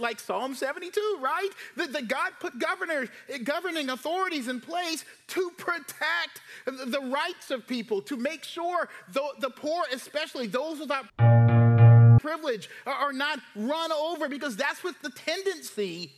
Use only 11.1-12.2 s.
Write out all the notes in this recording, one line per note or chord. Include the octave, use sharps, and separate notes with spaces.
A#2
A#2
A#2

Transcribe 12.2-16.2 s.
privilege, are, are not run over because that's what the tendency